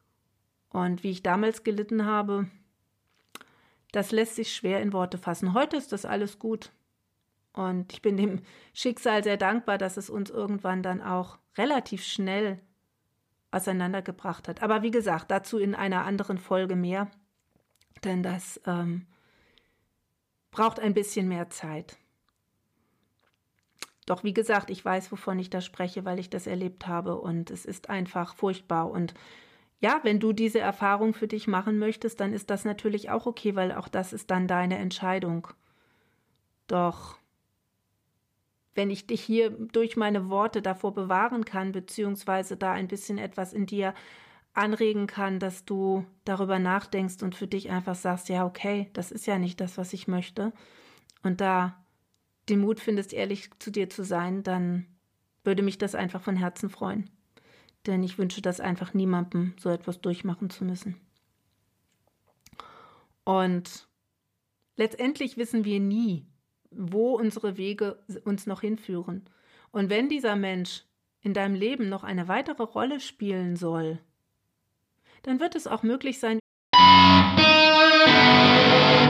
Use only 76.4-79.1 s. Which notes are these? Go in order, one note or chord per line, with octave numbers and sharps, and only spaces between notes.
F#2 B5
D#4
D3 B3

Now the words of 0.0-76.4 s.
Und wie ich damals gelitten habe, das lässt sich schwer in Worte fassen. Heute ist das alles gut. Und ich bin dem Schicksal sehr dankbar, dass es uns irgendwann dann auch relativ schnell auseinandergebracht hat. Aber wie gesagt, dazu in einer anderen Folge mehr, denn das ähm, braucht ein bisschen mehr Zeit. Doch wie gesagt, ich weiß, wovon ich da spreche, weil ich das erlebt habe und es ist einfach furchtbar. Und ja, wenn du diese Erfahrung für dich machen möchtest, dann ist das natürlich auch okay, weil auch das ist dann deine Entscheidung. Doch wenn ich dich hier durch meine Worte davor bewahren kann, beziehungsweise da ein bisschen etwas in dir anregen kann, dass du darüber nachdenkst und für dich einfach sagst, ja, okay, das ist ja nicht das, was ich möchte. Und da den Mut findest, ehrlich zu dir zu sein, dann würde mich das einfach von Herzen freuen. Denn ich wünsche das einfach niemandem, so etwas durchmachen zu müssen. Und letztendlich wissen wir nie, wo unsere Wege uns noch hinführen. Und wenn dieser Mensch in deinem Leben noch eine weitere Rolle spielen soll, dann wird es auch möglich sein,